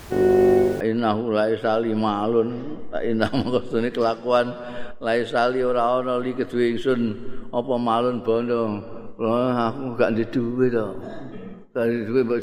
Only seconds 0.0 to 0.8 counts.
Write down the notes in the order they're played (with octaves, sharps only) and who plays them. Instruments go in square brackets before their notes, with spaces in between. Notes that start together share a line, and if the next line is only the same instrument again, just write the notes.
[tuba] G1 [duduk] F#4